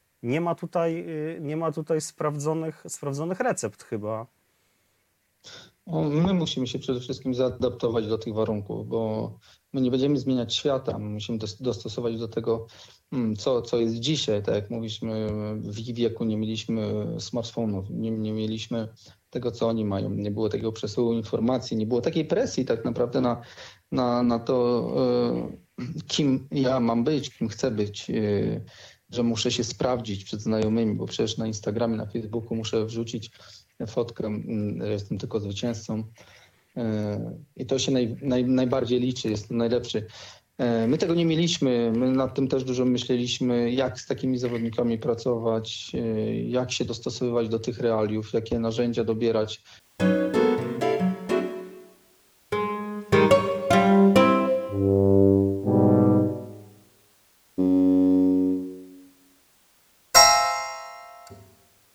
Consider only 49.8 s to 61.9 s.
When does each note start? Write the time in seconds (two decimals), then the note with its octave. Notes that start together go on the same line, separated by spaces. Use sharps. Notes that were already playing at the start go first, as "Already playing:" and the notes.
50.00 F#3 C#4 D#4 B4 C#5
50.34 G#3 A#3 B3 F#4 G#4 A4
50.58 C3 A#3
50.81 E4 G4 A4 D5 E5 F5
50.99 F#3
51.29 A3 C4 D4 E4 F#4 G#4
52.52 G#3
53.12 D#3 G3 G#3
53.31 C#5
53.70 G3 F4
54.16 C4 E4
54.71 G2
55.64 G#2 B2 G3
57.58 F#2
60.15 C5 E5 F5 G#5 A#5 C#6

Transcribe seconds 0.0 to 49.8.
nie ma tutaj, y, nie ma tutaj sprawdzonych, sprawdzonych recept chyba. No, my musimy się przede wszystkim zaadaptować do tych warunków, bo my nie będziemy zmieniać świata, my musimy dostosować do tego, mm, co, co jest dzisiaj. Tak jak mówiliśmy, w ich wieku nie mieliśmy smartfonów, nie, nie mieliśmy tego, co oni mają. Nie było takiego przesyłu informacji, nie było takiej presji tak naprawdę na, na, na to, e, kim ja mam być, kim chcę być, e, że muszę się sprawdzić przed znajomymi, bo przecież na Instagramie, na Facebooku muszę wrzucić fotkę, mm, jestem tylko zwycięzcą. E, I to się naj, naj, najbardziej liczy, jest najlepszy. E, my tego nie mieliśmy, my nad tym też dużo myśleliśmy, jak z takimi zawodnikami pracować, e, jak się dostosowywać do tych realiów, jakie narzędzia dobierać.